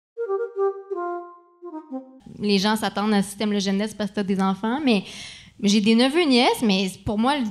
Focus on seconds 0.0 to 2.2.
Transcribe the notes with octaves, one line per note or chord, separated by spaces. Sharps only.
A#4
G4
A#4
G4
G4
F4
F4
D#4
C4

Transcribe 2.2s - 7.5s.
les gens s'attendent à t'aimes le jeunesse parce que t'as des enfants, mais J'ai des neveux nièces, mais pour moi,